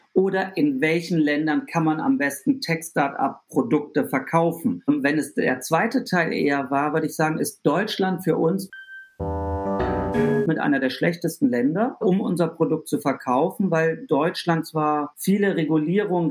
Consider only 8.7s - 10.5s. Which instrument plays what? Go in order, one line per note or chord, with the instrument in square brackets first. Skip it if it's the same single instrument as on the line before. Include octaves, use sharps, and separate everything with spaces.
[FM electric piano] G6
[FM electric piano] E2 [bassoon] G2
[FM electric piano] G3 D5
[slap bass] B1 F2 [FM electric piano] F#4 D#5
[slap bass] D3 A#3 B3 [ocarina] G#4 [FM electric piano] G#6